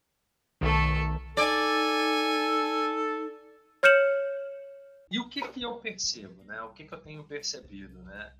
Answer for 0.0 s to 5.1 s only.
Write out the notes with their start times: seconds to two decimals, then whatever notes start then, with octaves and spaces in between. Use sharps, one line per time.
0.61 B1 D#3 A3 A4
1.37 D#4 A4 D5 G#5
3.83 C#5 F6 G6 C#7 E7 F#7